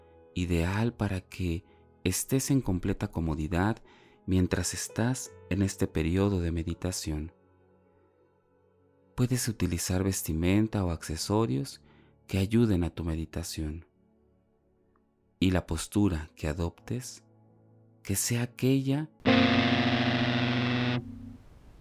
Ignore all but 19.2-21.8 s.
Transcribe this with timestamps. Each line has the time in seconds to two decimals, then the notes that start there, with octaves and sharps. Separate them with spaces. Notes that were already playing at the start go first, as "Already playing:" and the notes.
19.26 G2 B2 A#3 C4 F4